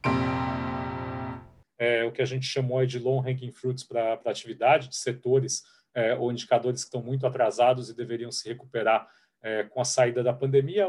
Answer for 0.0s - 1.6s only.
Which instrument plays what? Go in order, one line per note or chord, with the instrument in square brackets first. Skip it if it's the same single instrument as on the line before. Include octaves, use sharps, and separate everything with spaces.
[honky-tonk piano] A#1 F2 C3 C6 D7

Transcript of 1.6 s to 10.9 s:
é, o que a gente chamou de long hanging fruits para atividade, de setores é, ou indicadores que estão muito atrasados e deveriam se recuperar é, com a saída da pandemia.